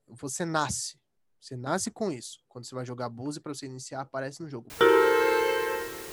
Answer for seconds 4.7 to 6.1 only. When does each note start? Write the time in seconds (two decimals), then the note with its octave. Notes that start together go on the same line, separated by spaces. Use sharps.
4.81 E4 F#4 G4 A4 A#4 C5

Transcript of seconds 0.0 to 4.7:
Você nasce. Você nasce com isso. Quando você vai jogar Búzio, para você iniciar, aparece no jogo.